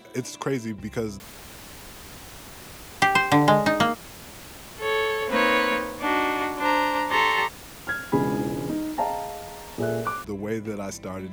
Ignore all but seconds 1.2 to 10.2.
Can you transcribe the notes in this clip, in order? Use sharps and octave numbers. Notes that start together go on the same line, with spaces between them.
G4
C5
D3
G#3
D#4
A#3
A4 C#5
A#3 C4 D#4 B4 C#5
D4 D#4 F#4
D4 C5 A#5
G4 A4 D5 A#5 C6 C#6
F6 G#6
E1 C#2 E3 D4 G#4 B5
D#4
G#4 D#5 F5 G5 A5 A#5
A#2 G#4 A4 E5 F#6
D6 F#6